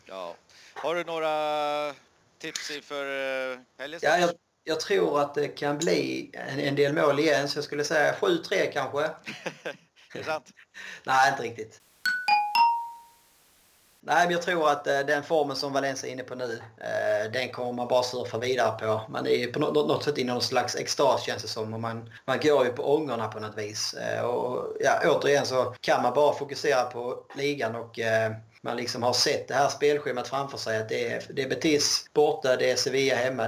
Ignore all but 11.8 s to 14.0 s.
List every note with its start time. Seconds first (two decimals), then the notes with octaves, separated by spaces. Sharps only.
12.06 F#6
12.28 G#5
12.55 A#5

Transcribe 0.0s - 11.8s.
Ja. Har du några tips inför uh, helgen? Ja, jag, jag, tror att det kan bli en, en del mål igen så jag skulle säga 7-3 kanske. Är det sant? Nej, inte riktigt.